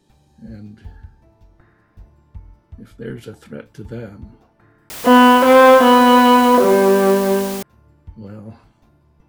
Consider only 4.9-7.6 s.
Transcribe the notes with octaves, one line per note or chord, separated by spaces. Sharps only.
B3
C4
B3
G3